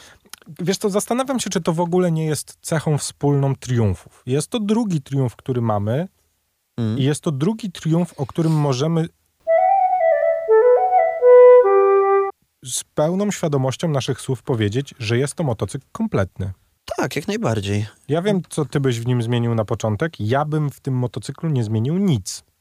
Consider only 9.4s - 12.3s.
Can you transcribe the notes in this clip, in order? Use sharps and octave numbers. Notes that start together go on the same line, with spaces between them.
E5
F#5
G5
F#5
F#5
E5
D5
E5
A4
B4
F#5
F#5
E5
B4
G4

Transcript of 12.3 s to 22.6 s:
z pełną świadomością naszych słów powiedzieć, że jest to motocykl kompletny. Tak, jak najbardziej. Ja wiem, co ty byś w nim zmienił na początek. Ja bym w tym motocyklu nie zmienił nic.